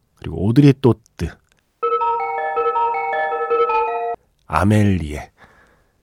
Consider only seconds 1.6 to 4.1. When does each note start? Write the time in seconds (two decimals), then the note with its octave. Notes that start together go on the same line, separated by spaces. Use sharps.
1.83 A#4
2.01 A#5
2.20 G5
2.38 D#5
2.56 A#4
2.75 A#5
2.94 G5
3.13 D#5
3.31 A#4
3.50 A#4
3.69 A5
3.87 F5